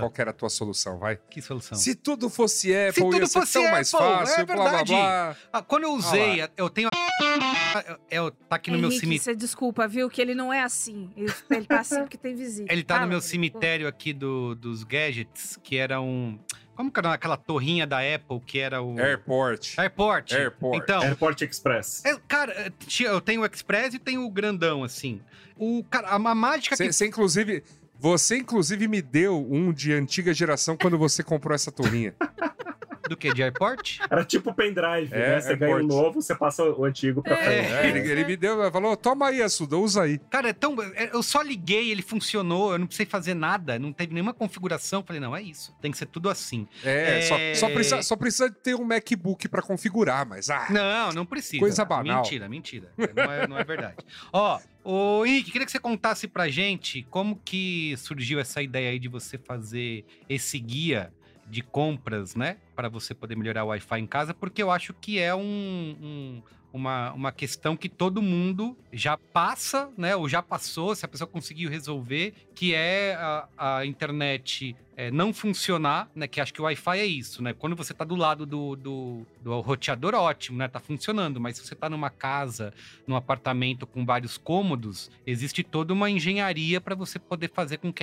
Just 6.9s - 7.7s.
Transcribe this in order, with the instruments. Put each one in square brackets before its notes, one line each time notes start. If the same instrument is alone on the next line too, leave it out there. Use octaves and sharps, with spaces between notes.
[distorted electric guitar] F4
F#5
D4
C4
E5 G#5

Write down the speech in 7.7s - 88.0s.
Eu, eu- tá aqui no meu Henrique, cemitério. você desculpa, viu? Que ele não é assim. Ele, ele tá assim porque tem visita. Ele tá no Fala, meu cemitério aqui do, dos gadgets, que era um. Como que era aquela torrinha da Apple que era o. Airport. Airport. Airport. Então. Airport Express. é, cara, é, eu tenho o Express e tenho o grandão, assim. O, cara, a, a mágica que. Você, inclusive. Você, inclusive, me deu um de antiga geração quando você comprou essa torrinha. Do que? De Airport? Era tipo pendrive, É, né? Você ganha um Airport. novo, você passa o antigo pra frente. É, ele, ele me deu, falou: toma aí, Assuda, usa aí. Cara, é tão. é, Eu só liguei, ele funcionou, eu não precisei fazer nada, não teve nenhuma configuração. Falei, não, é isso. Tem que ser tudo assim. É, É. Só, só, precisa, só precisa ter um MacBook pra configurar, mas ah, Não, não precisa. Coisa banal. Mentira, mentira. Não é, não é verdade. Ó, ô Henrique, queria que você contasse pra gente como que surgiu essa ideia aí de você fazer esse guia de compras, né? Para você poder melhorar o Wi-Fi em casa, porque eu acho que é um, um- uma, uma questão que todo mundo já passa, né? Ou já passou, se a pessoa conseguiu resolver, que é a, a internet é, não funcionar, né? Que acho que o Wi-Fi é isso, né? Quando você tá do lado do, do, do roteador, ótimo, né? Tá funcionando. Mas se você tá numa casa, num apartamento com vários cômodos, existe toda uma engenharia para você poder fazer com que